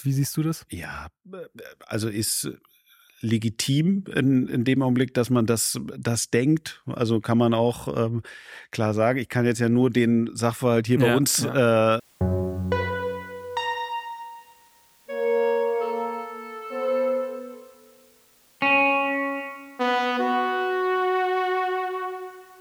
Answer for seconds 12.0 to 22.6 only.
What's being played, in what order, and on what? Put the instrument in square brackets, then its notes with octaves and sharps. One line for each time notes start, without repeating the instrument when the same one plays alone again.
[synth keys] F#2
B4
A#5
[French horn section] A#3 A#4 [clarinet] C#5
[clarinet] A4
[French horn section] B3 C5
[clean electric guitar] C#4
[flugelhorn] B3
F#4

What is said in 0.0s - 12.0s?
Wie siehst du das? Ja, also ist legitim in, in dem Augenblick, dass man das, das denkt. Also kann man auch ähm, klar sagen, ich kann jetzt ja nur den Sachverhalt hier ja, bei uns ja.